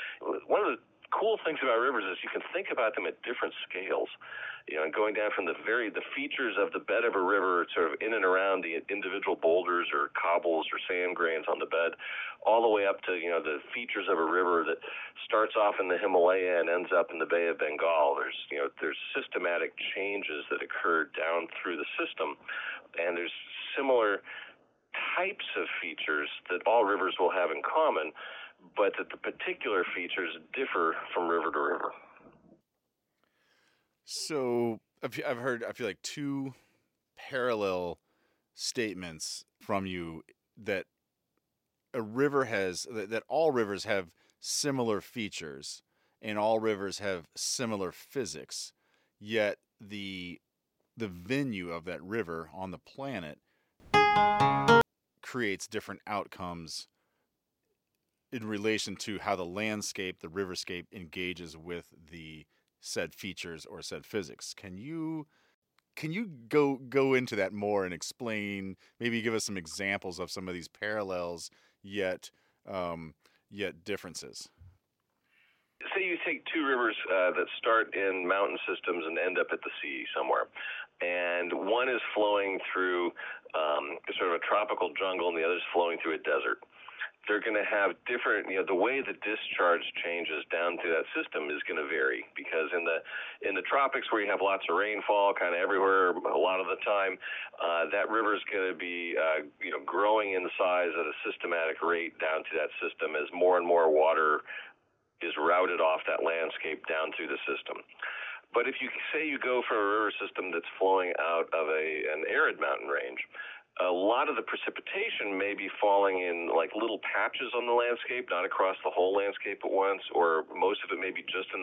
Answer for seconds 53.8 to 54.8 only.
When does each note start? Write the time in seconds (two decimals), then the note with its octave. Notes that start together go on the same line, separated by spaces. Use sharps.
53.94 G#4
54.16 G#3
54.40 C#3
54.68 A#3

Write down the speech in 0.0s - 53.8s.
uh, one of the cool things about rivers is you can think about them at different scales. You know, going down from the very the features of the bed of a river, sort of in and around the individual boulders or cobbles or sand grains on the bed, all the way up to you know the features of a river that starts off in the Himalaya and ends up in the Bay of Bengal. There's you know there's systematic changes that occur down through the system, and there's similar types of features that all rivers will have in common, but that the particular features differ from river to river. So I've heard, I feel like two parallel statements from you that a river has, that all rivers have similar features and all rivers have similar physics, yet the the venue of that river on the planet